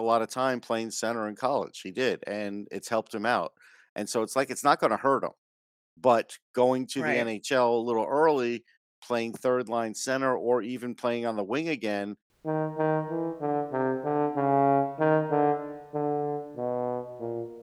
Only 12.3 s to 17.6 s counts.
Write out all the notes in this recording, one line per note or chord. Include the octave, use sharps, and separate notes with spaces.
D#3
D#3
E3
D3
C3
D3
C#3
D#3
D3
D3
B2
A#2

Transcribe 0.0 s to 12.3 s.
lot of time playing center in college. He did, and it's helped him out. And so it's like it's not going to hurt him. But going to the NHL a little early, playing third line center or even playing on the wing again